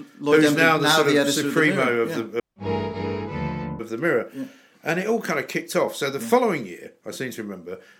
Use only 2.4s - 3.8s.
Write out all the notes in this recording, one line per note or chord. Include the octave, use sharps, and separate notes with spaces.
A1 G2 E3 A3 G#4 A#4
G2 E3 A3 G#4 A#4
D#2 D3 F3 A3 A4 B4